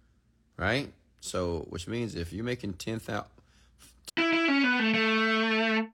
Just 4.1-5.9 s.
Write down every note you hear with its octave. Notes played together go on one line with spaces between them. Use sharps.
E4
E4
C#4
B3
A3
A3